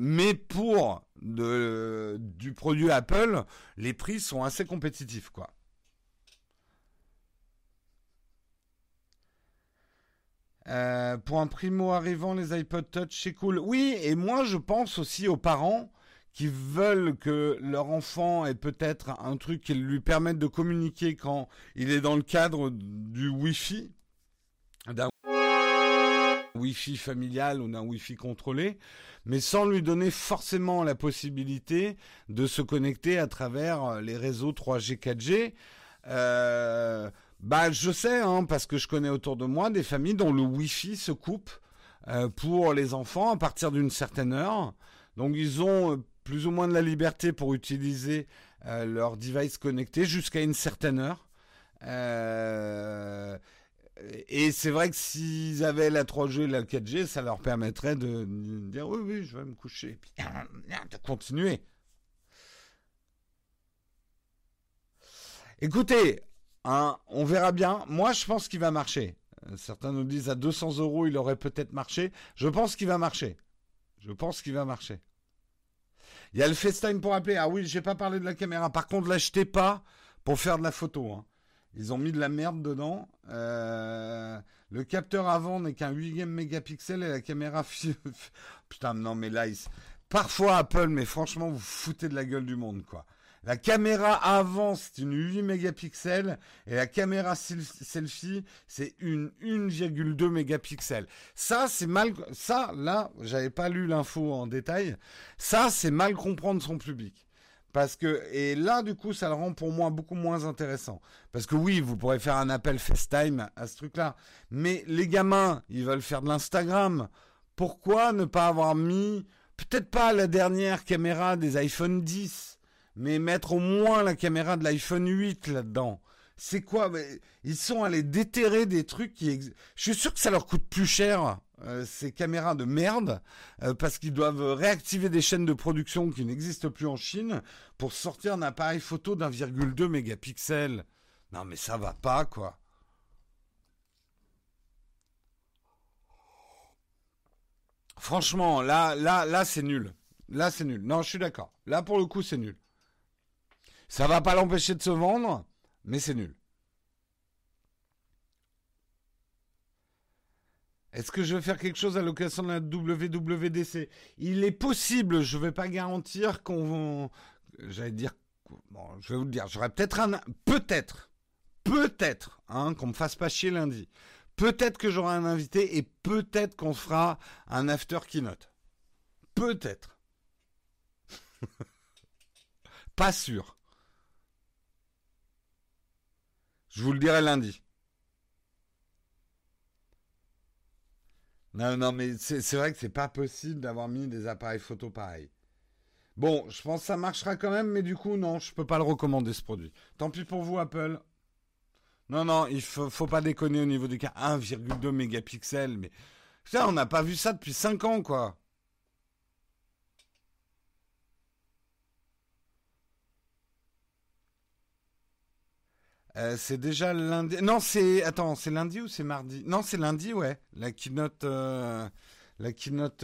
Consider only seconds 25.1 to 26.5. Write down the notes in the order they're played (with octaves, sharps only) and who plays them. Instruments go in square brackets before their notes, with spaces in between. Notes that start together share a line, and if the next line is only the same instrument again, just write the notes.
[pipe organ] C4 G#4 C#5 G#5